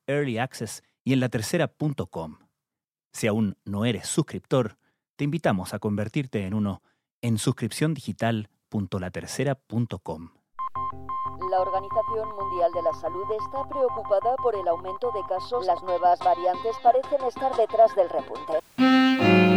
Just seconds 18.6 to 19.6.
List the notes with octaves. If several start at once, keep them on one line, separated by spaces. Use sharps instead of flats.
C4
G#2 F#3 F4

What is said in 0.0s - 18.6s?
Early Access y en latercera.com. Si aún no eres suscriptor, te invitamos a convertirte en uno en suscripciondigital.latercera.com. La Organización Mundial de la Salud está preocupada por el aumento de casos. Las nuevas variantes parecen estar detrás del repunte.